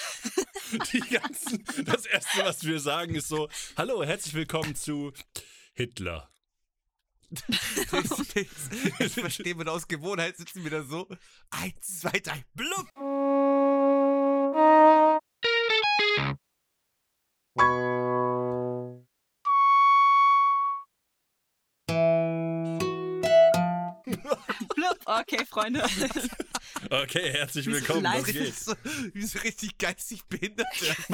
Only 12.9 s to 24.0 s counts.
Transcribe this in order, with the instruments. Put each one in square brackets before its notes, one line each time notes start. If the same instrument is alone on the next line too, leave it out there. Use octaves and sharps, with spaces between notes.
[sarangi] C#4
D#4
[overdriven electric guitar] A#4
A4
G#5
G#4
C#2
[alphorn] B2 [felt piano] B5 C#6 G#6
[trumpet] C#6
[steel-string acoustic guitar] E3
F#4
E5 F#5
F3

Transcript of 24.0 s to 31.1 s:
Blub. Okay, Freunde. Okay, herzlich willkommen, was geht? So, wie so richtig geistig behindert.